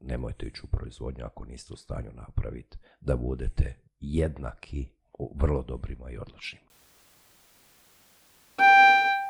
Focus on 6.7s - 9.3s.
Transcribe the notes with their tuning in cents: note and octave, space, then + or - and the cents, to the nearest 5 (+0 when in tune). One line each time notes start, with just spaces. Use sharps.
G5 +10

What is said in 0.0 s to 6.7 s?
Nemojte ići u proizvodnju ako niste u stanju napraviti da budete jednaki u vrlo dobrima i odličnim.